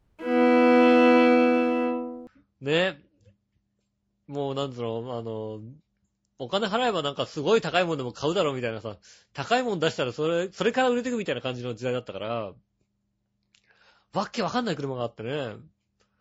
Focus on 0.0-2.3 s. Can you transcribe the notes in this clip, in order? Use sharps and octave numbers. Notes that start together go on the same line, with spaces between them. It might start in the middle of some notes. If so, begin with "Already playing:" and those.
B3 E4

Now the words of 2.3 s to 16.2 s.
ね。もうなんつうの、あの、お金払えばなんかすごい高いもんでも買うだろうみたいなさ、高いもん出したらそれ、それから売れていくみたいな感じの時代だったから、わっけわかんない車があってね。